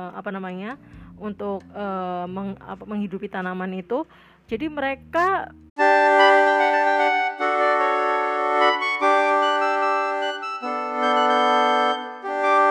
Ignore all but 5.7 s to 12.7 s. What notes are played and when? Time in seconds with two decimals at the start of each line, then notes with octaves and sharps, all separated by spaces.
5.78 D4 G4 A5
6.19 B5
6.46 G5
6.59 F#5
6.73 A5
6.86 G5
6.99 F#5
7.39 D4 F#4 A4 F#5
7.60 D5
7.80 C#5
8.61 B5
8.81 C#6
9.01 D4 G4 D6
9.42 F#6
9.61 E6
9.82 E6
10.21 F#6
10.42 E6
10.62 B3 D4 A4 E6
11.02 G6
11.16 F#6
11.29 G6
12.23 D4 G4
12.43 D6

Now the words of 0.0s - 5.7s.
apa namanya? untuk uh, meng, apa, menghidupi tanaman itu jadi mereka